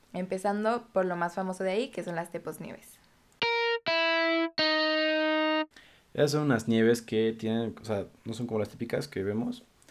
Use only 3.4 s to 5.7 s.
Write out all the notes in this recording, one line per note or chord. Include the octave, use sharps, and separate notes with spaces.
A#4
E4
D#4